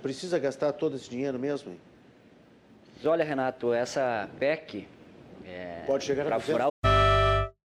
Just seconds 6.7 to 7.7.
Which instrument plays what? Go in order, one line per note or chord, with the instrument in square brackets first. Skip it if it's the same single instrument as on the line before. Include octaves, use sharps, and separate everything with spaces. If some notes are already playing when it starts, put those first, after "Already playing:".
[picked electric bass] G1 [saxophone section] G4 D5 E5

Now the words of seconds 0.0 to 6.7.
Precisa gastar todo esse dinheiro mesmo? Hein? Olha, Renato, essa PEC é, para furar